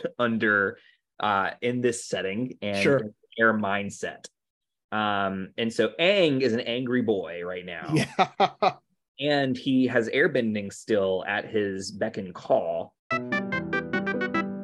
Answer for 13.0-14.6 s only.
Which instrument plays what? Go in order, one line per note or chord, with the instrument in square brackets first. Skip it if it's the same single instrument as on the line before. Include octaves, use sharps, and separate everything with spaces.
[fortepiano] B2 [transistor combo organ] E5
[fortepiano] G3 [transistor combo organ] D5
[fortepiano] E2 [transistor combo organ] C5
[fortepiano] B3 [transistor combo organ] G4
[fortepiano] G3 [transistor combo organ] F#4
[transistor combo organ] G4
[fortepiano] B3
[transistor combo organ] F#4
[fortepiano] G3 [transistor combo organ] E4